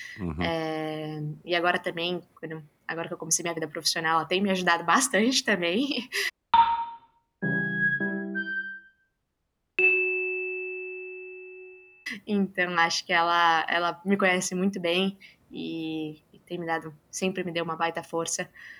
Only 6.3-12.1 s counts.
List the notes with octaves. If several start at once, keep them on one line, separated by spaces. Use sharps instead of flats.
A#5
C#3 E3 G3 G#6
G3 E4
G6
F#4 E7